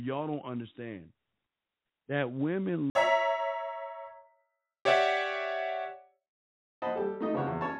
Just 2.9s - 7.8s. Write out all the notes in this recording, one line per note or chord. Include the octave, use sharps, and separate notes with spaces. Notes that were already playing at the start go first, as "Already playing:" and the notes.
C#5 E5 A#5 B6
G4 C#5 D5 E5 F#5
C5 D#5 F#5 A5 B5
G3 G4 A4
A3 D#4 D#5
C#3 F3 C4 C#5 F#5
E2
C#4 C#5 A5